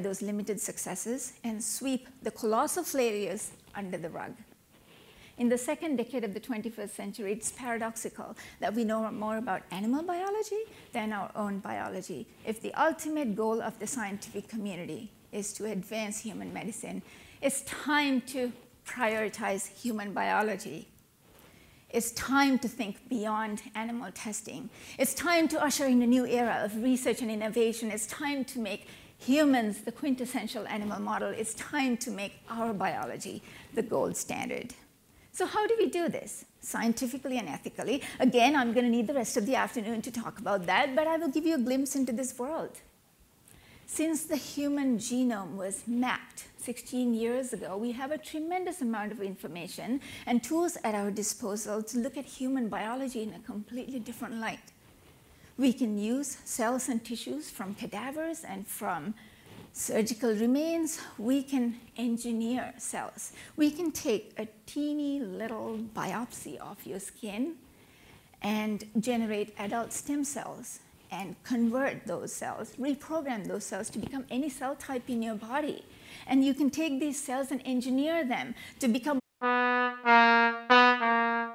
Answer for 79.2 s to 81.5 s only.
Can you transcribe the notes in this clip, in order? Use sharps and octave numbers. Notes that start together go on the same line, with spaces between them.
B3
A#3
B3
A#3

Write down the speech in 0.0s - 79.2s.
those limited successes and sweep the colossal failures under the rug. In the second decade of the 21st century, it's paradoxical that we know more about animal biology than our own biology. If the ultimate goal of the scientific community is to advance human medicine, it's time to prioritize human biology. It's time to think beyond animal testing. It's time to usher in a new era of research and innovation. It's time to make humans the quintessential animal model. It's time to make our biology the gold standard. So, how do we do this? Scientifically and ethically. Again, I'm going to need the rest of the afternoon to talk about that, but I will give you a glimpse into this world. Since the human genome was mapped 16 years ago, we have a tremendous amount of information and tools at our disposal to look at human biology in a completely different light. We can use cells and tissues from cadavers and from surgical remains. We can engineer cells. We can take a teeny little biopsy of your skin and generate adult stem cells and convert those cells, reprogram those cells to become any cell type in your body. And you can take these cells and engineer them to become